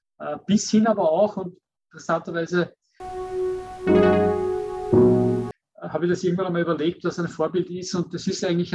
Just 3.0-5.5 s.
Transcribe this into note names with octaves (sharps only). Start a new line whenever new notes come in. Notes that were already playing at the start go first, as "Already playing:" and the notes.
Already playing: F#4
F#2 F3 G#3 D#4 F#4
G#4
F#4
G#4
A#2 F#3 B3 D#4 F#4